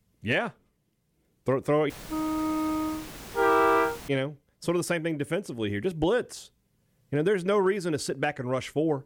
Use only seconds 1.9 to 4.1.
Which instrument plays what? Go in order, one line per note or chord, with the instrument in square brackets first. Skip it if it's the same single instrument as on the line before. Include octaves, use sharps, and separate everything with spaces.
[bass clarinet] D#4
[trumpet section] E4 G4 [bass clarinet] A#4